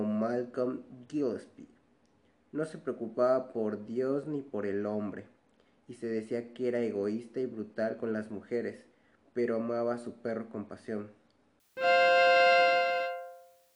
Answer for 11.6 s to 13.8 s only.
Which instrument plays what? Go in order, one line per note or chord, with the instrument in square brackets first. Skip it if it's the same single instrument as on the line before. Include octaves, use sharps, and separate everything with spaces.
[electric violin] C5 F5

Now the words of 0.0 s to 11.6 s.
Malcolm Gillespie. No se preocupaba por Dios ni por el hombre, y se decía que era egoísta y brutal con las mujeres, pero amaba a su perro con pasión.